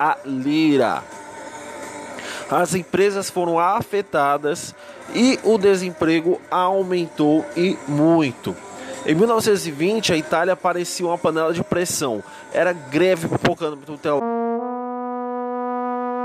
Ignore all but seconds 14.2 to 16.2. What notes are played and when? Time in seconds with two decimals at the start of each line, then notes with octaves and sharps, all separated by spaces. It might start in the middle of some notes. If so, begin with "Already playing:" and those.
Already playing: A#3
14.58 B3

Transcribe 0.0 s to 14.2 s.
a lira. As empresas foram afetadas e o desemprego aumentou e muito. Em 1920, a Itália parecia uma panela de pressão. Era greve pipocando para todo